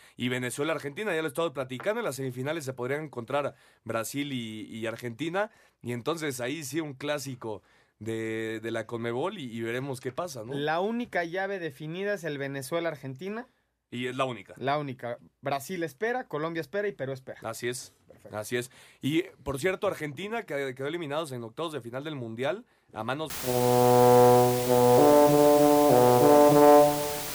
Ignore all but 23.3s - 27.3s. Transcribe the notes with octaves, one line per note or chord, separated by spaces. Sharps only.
B2
B2
D3
D3
D3
B2
D3
D3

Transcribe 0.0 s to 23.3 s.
Y Venezuela-Argentina, ya lo he estado platicando. En las semifinales se podrían encontrar Brasil y, y Argentina. Y entonces ahí sí un clásico de, de la Conmebol y, y veremos qué pasa, ¿no? La única llave definida es el Venezuela-Argentina. Y es la única. La única. Brasil espera, Colombia espera y Perú espera. Así es. Así es. Y por cierto, Argentina que quedó eliminados en octavos de final del Mundial a manos